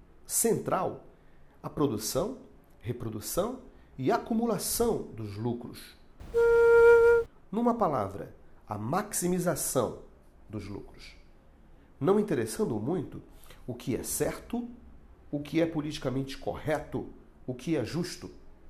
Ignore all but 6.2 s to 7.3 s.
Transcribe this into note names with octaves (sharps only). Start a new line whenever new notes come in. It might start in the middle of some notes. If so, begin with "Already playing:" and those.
A#4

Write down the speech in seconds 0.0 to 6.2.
central a produção, reprodução e acumulação dos lucros.